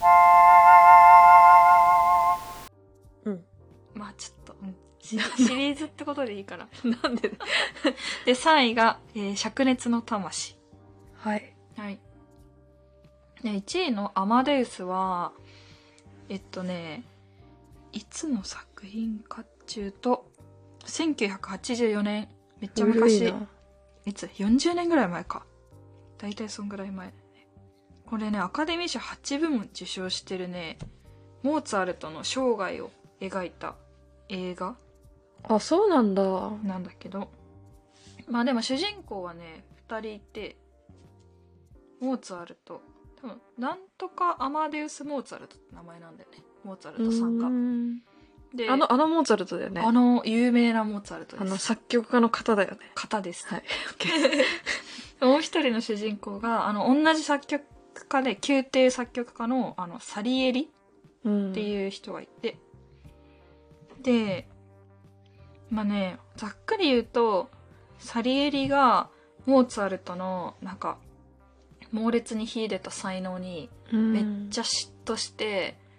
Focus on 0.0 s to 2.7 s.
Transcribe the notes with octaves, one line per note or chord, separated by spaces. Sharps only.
F5 A5 C6